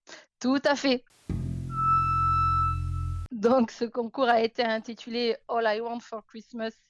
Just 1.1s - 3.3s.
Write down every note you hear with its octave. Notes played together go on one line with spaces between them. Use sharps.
F1
E6